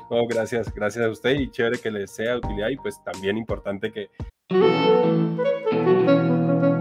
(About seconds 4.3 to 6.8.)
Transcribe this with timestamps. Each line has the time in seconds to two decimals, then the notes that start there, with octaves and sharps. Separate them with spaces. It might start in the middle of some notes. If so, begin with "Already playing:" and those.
4.51 F#3 F#4
4.61 B2 E3 A4
4.74 C#4
4.82 F#3 B3
5.03 E3 A3
5.38 B4
5.44 C#5
5.66 A4
5.72 B2 E3
5.86 F#4
5.90 F#3
6.00 B2 E3
6.07 C#4
6.28 B3
6.48 C#4
6.61 C#4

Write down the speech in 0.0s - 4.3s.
No, gracias, gracias a usted y chévere que les sea de utilidad y pues también importante que,